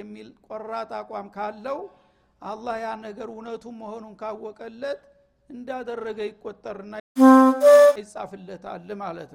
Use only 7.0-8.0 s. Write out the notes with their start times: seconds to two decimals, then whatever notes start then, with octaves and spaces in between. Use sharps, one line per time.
7.18 C4
7.62 D5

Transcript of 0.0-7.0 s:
የሚል ቆራጥ አቋም ካለው አላህ ያ ነገር እውነቱ መሆኑን ካወቀለት እንዳደረገ ይቆጠርና